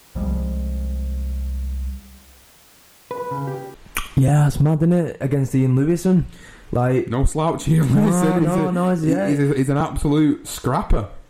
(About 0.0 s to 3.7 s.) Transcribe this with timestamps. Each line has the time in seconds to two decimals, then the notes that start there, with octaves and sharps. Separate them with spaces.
0.15 C2 F3 G3 G#3
3.11 B4
3.31 C#3
3.47 G4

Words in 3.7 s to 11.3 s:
yeah, it's mad, isn't it? Against Ian Lewison, like No slouch, Ian No, Lewison. He's no, a- no, he's- yeah. he's, a- he's an absolute scrapper.